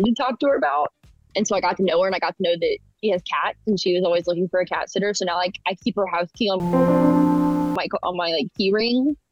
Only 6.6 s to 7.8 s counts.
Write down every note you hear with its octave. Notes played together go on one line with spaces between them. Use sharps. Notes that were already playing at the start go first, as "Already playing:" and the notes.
Already playing: F3
C4
D4
D4